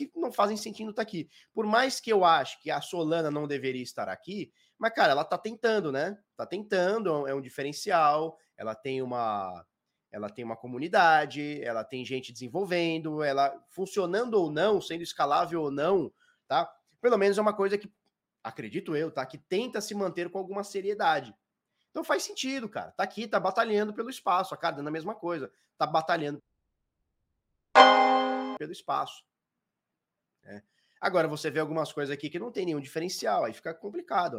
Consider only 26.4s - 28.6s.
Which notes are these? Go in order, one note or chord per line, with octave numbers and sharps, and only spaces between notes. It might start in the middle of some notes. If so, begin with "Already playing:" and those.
G#3 C4 C5 C6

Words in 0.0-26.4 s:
que não fazem sentido estar tá aqui. Por mais que eu acho que a Solana não deveria estar aqui, mas, cara, ela tá tentando, né? Tá tentando, é um diferencial, ela tem uma. Ela tem uma comunidade, ela tem gente desenvolvendo, ela funcionando ou não, sendo escalável ou não, tá? Pelo menos é uma coisa que, acredito eu, tá? Que tenta se manter com alguma seriedade. Então faz sentido, cara. Tá aqui, tá batalhando pelo espaço. A Cardano a mesma coisa. Tá batalhando